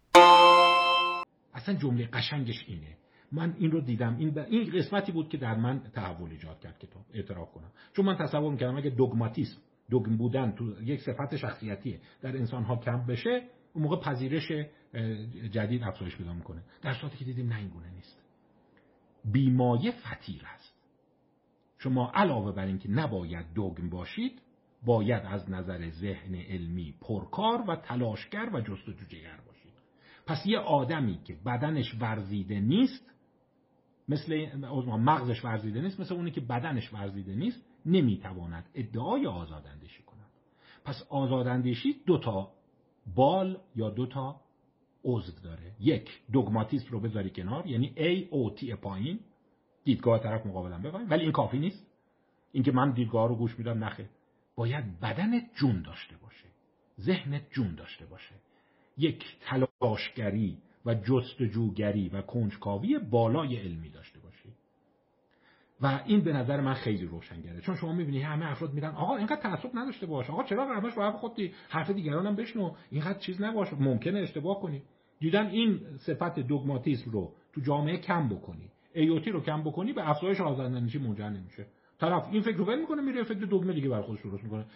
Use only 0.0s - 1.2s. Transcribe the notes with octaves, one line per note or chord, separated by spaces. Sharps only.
F3 C6 E6